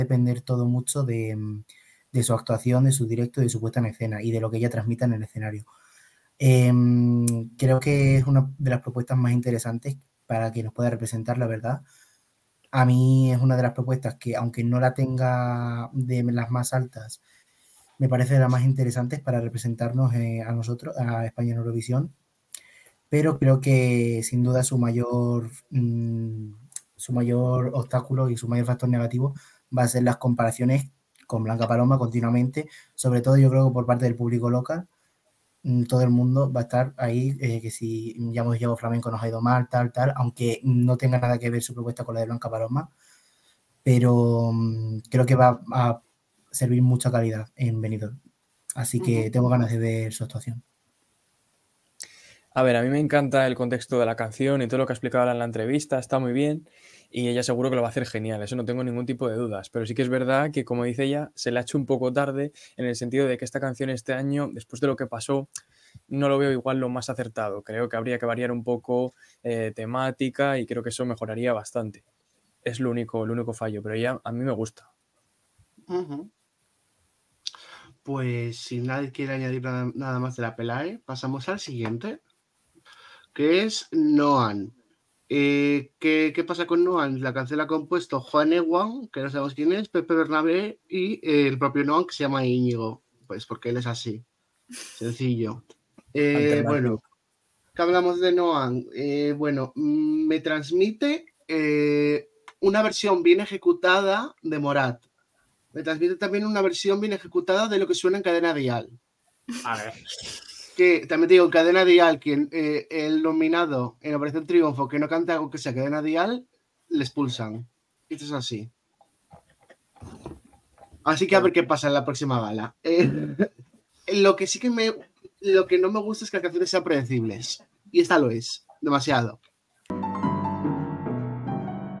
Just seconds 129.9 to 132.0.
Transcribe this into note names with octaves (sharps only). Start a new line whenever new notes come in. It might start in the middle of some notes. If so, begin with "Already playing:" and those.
Already playing: G2 F#3 B3 D#4 B5
A5
C6
G1 G2 F#3 B5
A5
G1 F#2 D#3
B1 B2 A3
G1 G2 F#3 G5
F#5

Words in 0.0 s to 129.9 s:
depender todo mucho de, mm, de su actuación, de su directo, de su puesta en escena y de lo que ella transmita en el escenario. Em, creo que es una de las propuestas más interesantes para que nos pueda representar, la verdad. A mí es una de las propuestas que, aunque no la tenga de las más altas, me parece de las más interesantes para representarnos eh, a nosotros, a España en Eurovisión. Pero creo que sin duda su mayor, mm, su mayor obstáculo y su mayor factor negativo va a ser las comparaciones con Blanca Paloma continuamente, sobre todo yo creo que por parte del público local, todo el mundo va a estar ahí, eh, que si ya hemos llevado flamenco nos ha ido mal, tal, tal, aunque no tenga nada que ver su propuesta con la de Blanca Paloma, pero mm, creo que va a servir mucha calidad en Benidorm. Así que tengo ganas de ver su actuación. A ver, a mí me encanta el contexto de la canción y todo lo que ha explicado ahora en la entrevista, está muy bien y ella seguro que lo va a hacer genial, eso no tengo ningún tipo de dudas, pero sí que es verdad que, como dice ella, se le ha hecho un poco tarde en el sentido de que esta canción este año, después de lo que pasó, no lo veo igual lo más acertado, creo que habría que variar un poco eh, temática y creo que eso mejoraría bastante. Es lo único, el único fallo, pero ella a mí me gusta. Pues si nadie quiere añadir nada, nada más de la Pelae, pasamos al siguiente, que es Noan. Eh, ¿qué, qué pasa con Noan? La canción la ha compuesto Juan Ewan, que no sabemos quién es, Pepe Bernabé y eh, el propio Noan, que se llama Íñigo, pues porque él es así. Sencillo. Eh, bueno, ¿qué hablamos de Noan? Eh, bueno, mm, me transmite eh, una versión bien ejecutada de Morat. Me transmite también una versión bien ejecutada de lo que suena en cadena dial. A ver. Que también te digo, en cadena dial, quien eh, el nominado en Operación Triunfo que no canta algo que sea cadena dial, le expulsan. Esto es así. Así que a ver qué pasa en la próxima gala. Eh, lo que sí que me. Lo que no me gusta es que las canciones sean predecibles. Y esta lo es. Demasiado.